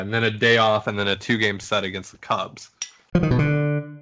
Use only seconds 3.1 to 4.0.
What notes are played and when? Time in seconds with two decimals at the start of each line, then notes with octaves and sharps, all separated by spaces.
3.15 F3
3.23 D#3
3.31 B2
3.39 D3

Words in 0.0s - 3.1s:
and then a day off, and then a two game set against the Cubs.